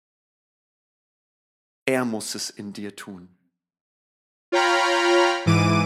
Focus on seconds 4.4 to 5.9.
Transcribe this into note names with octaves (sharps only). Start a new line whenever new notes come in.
F4 C#5 G5 A#5 B5 F6
G#2 E3 D6 D#7